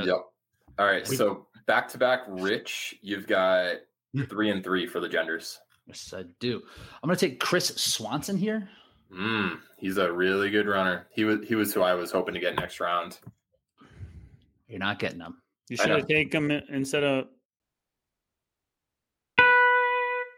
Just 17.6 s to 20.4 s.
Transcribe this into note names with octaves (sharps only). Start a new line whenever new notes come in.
B4